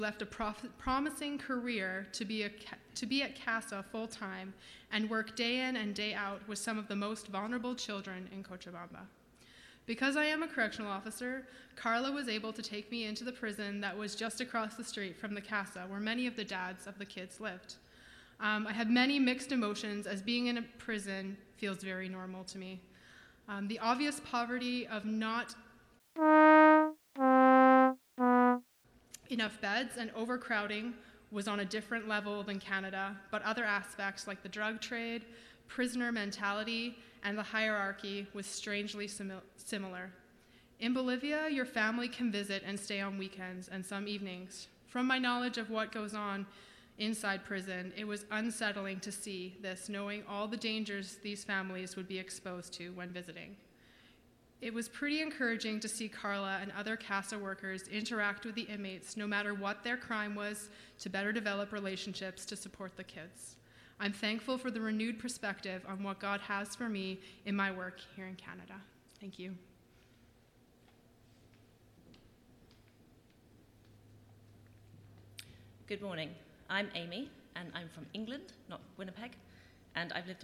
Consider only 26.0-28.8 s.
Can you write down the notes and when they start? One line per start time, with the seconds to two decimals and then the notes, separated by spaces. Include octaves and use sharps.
26.19 D#4
27.18 C4
28.19 B3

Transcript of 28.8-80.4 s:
enough beds and overcrowding was on a different level than Canada, but other aspects like the drug trade, prisoner mentality, and the hierarchy was strangely simi- similar. In Bolivia, your family can visit and stay on weekends and some evenings. From my knowledge of what goes on inside prison, it was unsettling to see this, knowing all the dangers these families would be exposed to when visiting. It was pretty encouraging to see Carla and other CASA workers interact with the inmates, no matter what their crime was, to better develop relationships to support the kids. I'm thankful for the renewed perspective on what God has for me in my work here in Canada. Thank you. Good morning. I'm Amy, and I'm from England, not Winnipeg, and I've lived